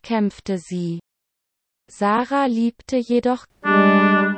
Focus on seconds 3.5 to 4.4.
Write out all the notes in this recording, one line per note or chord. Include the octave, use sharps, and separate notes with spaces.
G3 G#3 D4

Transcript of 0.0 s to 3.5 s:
kämpfte sie. Sarah liebte jedoch